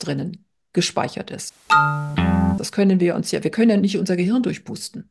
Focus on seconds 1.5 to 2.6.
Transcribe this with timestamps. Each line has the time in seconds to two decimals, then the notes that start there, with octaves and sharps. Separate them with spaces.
1.70 D3 A5 D#6 F6
2.18 F2 G3